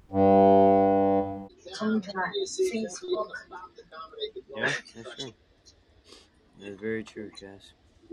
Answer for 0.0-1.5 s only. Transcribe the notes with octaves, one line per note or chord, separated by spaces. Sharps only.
G2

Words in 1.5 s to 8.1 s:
coming to our Facebook. Yeah, that's true. That's very true, Cass.